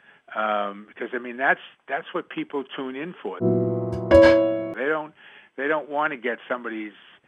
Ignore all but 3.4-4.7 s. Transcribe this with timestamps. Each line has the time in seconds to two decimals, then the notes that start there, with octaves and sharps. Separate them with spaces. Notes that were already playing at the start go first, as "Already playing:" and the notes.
Already playing: A#2 F#3 B3 E4
4.11 E4 C#5